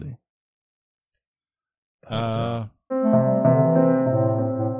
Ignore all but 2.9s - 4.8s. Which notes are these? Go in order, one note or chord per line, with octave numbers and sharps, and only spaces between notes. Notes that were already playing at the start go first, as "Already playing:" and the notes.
Already playing: C4
A3
C3
G3
C3 E3
D3
E3
C4
A2 C3
C4
A2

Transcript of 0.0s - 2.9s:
see. Uh,